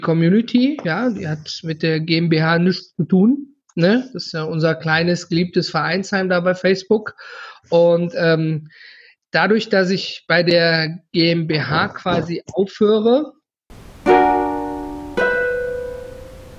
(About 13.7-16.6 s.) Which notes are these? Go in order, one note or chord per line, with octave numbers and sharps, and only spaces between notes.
D4 F#4 A#4 G#5
B4 C5 E5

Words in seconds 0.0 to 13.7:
Community, ja, die hat mit der GmbH nichts zu tun. Ne? Das ist ja unser kleines, geliebtes Vereinsheim da bei Facebook. Und ähm, dadurch, dass ich bei der GmbH quasi aufhöre